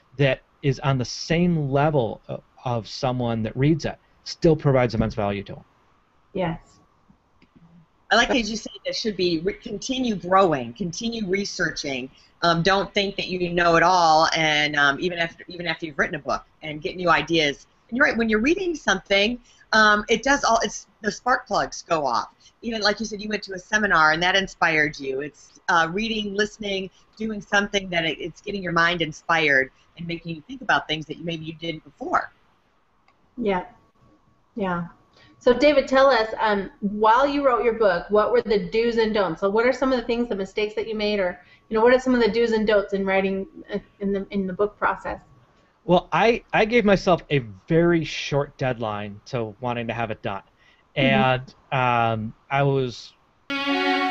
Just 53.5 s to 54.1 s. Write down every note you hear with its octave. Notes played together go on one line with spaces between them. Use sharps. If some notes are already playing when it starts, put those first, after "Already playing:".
Already playing: C#4
F#4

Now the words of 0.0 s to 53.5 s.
that is on the same level of, of someone that reads it still provides immense value to them. Yes. I like as you say that should be re- continue growing, continue researching. Um, don't think that you know it all, and um, even after even after you've written a book, and get new ideas and you're right. When you're reading something, um, it does all. It's the spark plugs go off. Even like you said, you went to a seminar and that inspired you. It's uh, reading, listening, doing something that it, it's getting your mind inspired and making you think about things that you, maybe you didn't before. Yeah, yeah. So, David, tell us um, while you wrote your book, what were the do's and don'ts? So, what are some of the things, the mistakes that you made, or you know, what are some of the do's and don'ts in writing uh, in the in the book process? Well, I, I gave myself a very short deadline to wanting to have it done. Mm-hmm. And um, I was